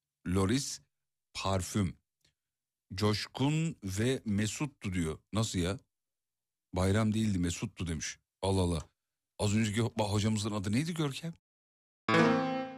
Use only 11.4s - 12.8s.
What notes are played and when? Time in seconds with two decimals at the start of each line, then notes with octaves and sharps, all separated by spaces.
12.08 A2
12.14 E3
12.19 A#3
12.25 C4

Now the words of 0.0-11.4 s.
Loris parfüm. Coşkun ve Mesut'tu diyor. Nasıl ya? Bayram değildi Mesut'tu demiş. Allah Allah. Az önceki ho- hocamızın adı neydi Görkem?